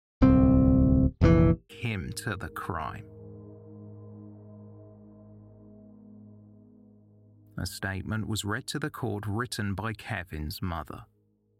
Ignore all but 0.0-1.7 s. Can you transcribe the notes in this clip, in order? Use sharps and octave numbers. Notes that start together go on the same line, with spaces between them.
D1 C2 C4
F1 A#1 A#2 E3